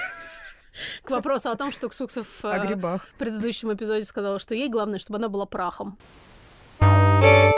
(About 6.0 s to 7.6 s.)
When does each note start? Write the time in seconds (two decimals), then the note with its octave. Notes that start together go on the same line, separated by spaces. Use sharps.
6.82 G2 D#4
7.21 C#4 A4 D5